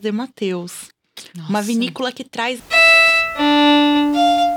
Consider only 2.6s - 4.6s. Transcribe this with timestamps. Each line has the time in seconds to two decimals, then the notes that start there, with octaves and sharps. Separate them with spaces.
2.71 E5
3.36 D4
4.14 F5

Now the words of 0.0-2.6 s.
de Mateus. Uma Nossa. vinícola que traz